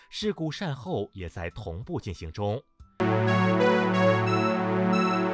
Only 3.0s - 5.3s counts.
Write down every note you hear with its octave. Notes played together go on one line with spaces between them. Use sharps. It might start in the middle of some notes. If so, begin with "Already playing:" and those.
Already playing: A2 F#3
C#5
B4
C#5
E6
E6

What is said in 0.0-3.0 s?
事故善后也在同步进行中。